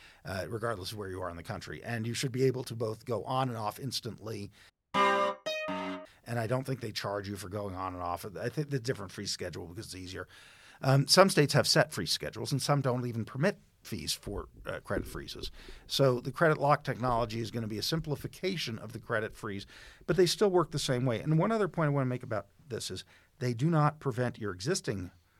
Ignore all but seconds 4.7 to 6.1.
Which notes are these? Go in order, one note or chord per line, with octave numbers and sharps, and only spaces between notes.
A2 G3 C4
D#5
F#2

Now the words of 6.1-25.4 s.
And I don't think they charge you for going on and off. I think the different free schedule because it's easier. Um, some states have set free schedules, and some don't even permit fees for uh, credit freezes. So the credit lock technology is going to be a simplification of the credit freeze, but they still work the same way. And one other point I want to make about this is they do not prevent your existing